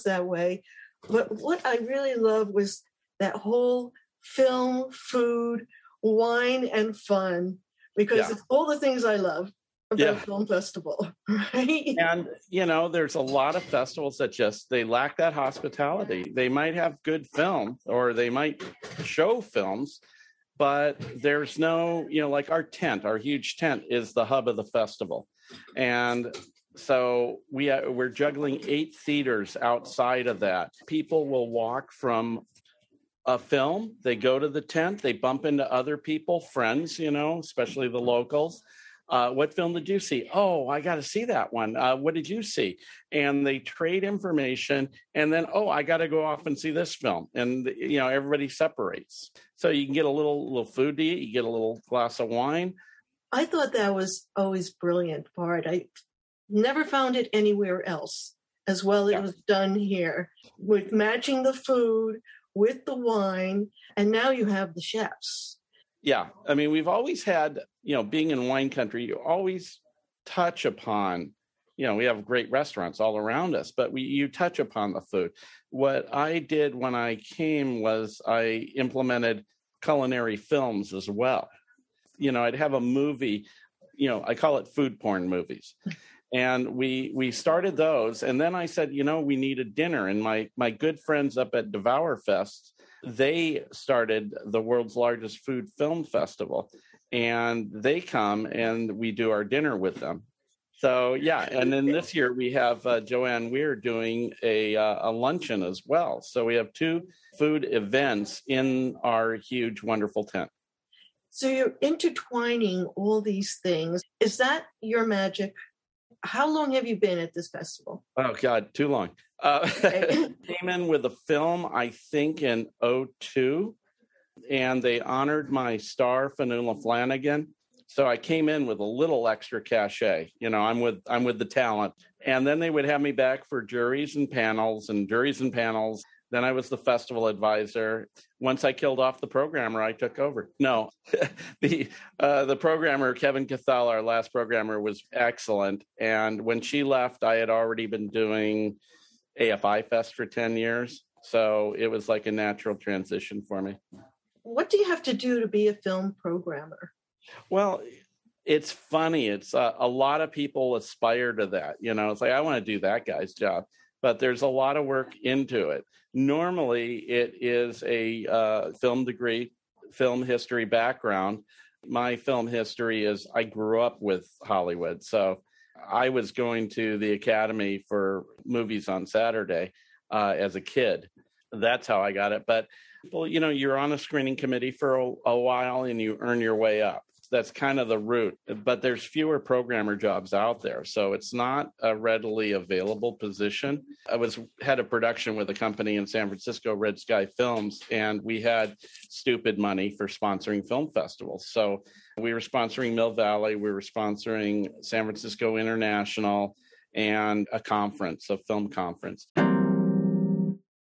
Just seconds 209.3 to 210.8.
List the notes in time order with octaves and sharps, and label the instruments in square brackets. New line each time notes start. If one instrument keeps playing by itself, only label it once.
[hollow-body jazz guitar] E3 F#3 G3 A#3 C4